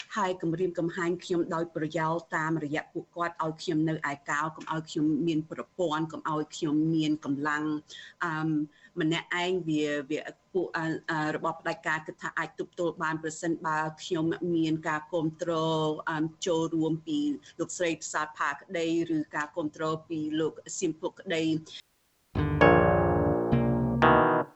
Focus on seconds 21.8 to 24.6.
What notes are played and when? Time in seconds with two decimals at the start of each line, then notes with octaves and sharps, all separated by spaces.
22.35 G1 D#2 D3
22.61 A#1 A#2 C#5
23.52 C#2 C3 A#3
24.02 B2 D#3 E3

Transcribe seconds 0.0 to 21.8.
ហើយគម្រាមកំហែងខ្ញុំដោយប្រយោលតាមរយៈពួកគាត់ឲ្យខ្ញុំនៅឯកោកុំឲ្យខ្ញុំមានប្រព័ន្ធកុំឲ្យខ្ញុំមានកម្លាំងអឺម្នាក់ឯងវាវាពួករបបផ្ដាច់ការគិតថាអាចទប់ទល់បានប្រសិនបើខ្ញុំមានការគ្រប់គ្រងចូលរួមពីលោកស្រីផ្សាតផាក្តីឬការគ្រប់គ្រងពីលោកសៀមពុកក្តី